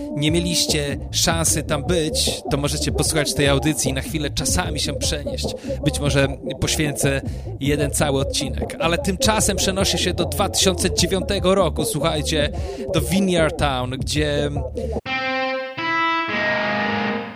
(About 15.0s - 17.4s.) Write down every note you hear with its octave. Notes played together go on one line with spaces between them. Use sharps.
C4
E4
G#3 A#3